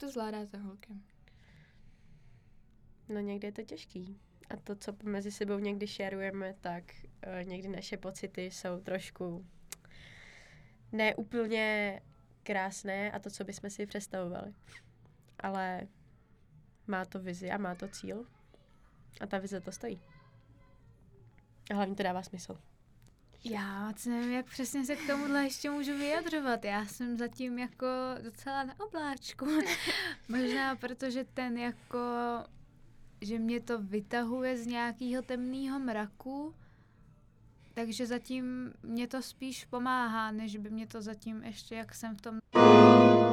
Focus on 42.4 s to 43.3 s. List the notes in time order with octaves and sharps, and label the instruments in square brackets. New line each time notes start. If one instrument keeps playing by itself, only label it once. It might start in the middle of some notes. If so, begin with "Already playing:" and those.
[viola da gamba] A2 G#4 B4 [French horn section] G#3 B3 [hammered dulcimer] A#3 [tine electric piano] F4 D#5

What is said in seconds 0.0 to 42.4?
to zvládáte, holky? No někdy je to těžký. A to, co mezi sebou někdy šerujeme, tak uh, někdy naše pocity jsou trošku neúplně krásné a to, co bychom si představovali. Ale má to vizi a má to cíl. A ta vize to stojí. A hlavně to dává smysl. Já moc nevím, jak přesně se k tomuhle ještě můžu vyjadřovat. Já jsem zatím jako docela na obláčku. Možná protože ten jako, že mě to vytahuje z nějakého temného mraku, takže zatím mě to spíš pomáhá, než by mě to zatím ještě, jak jsem v tom